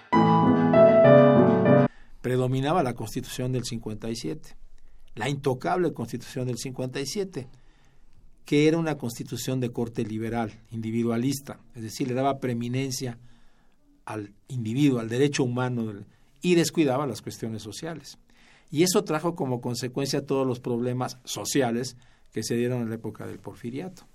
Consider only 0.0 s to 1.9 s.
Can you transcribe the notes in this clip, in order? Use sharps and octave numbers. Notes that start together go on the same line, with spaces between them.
A2 E3 A3 B5
G#2 E3 B3
B2 A3 E5
E5
C#3 G#3 B3 D5
A2 F#3 A3
C#3 G#3 B3 D5